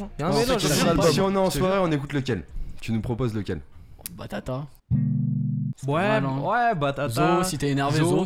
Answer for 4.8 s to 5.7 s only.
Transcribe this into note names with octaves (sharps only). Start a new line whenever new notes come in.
B2 D3 G3 A#3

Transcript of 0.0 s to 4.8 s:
hein. Y a un mélange. Si on est en soirée, on écoute lequel? Tu nous proposes lequel? Batata.